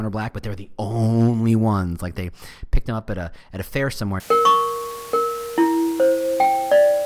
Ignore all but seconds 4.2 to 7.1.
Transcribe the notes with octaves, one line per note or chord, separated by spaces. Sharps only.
A#4
C#6
A#4
E4
C5
G5
D5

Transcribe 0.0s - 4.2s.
or black, but they're the only ones. Like they picked them up at a at a fair somewhere.